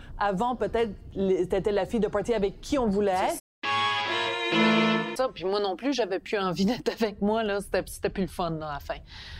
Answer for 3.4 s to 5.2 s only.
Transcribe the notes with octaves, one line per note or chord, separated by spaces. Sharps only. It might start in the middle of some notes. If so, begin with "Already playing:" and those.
E4 G#4 C#5 C#6
F4 A#4
E3 A3 D4 B4